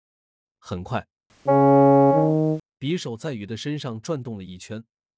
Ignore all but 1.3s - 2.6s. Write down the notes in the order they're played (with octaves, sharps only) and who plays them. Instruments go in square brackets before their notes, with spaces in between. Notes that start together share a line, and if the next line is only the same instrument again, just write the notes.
[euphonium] C#3 [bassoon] C#4
[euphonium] D#3